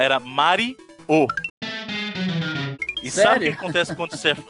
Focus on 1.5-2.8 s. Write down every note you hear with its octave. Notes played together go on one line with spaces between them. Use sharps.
A3
G#3
F#3
E3
D#3
C#3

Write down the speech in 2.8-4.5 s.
E sabe o Sério? que acontece com esse chefão?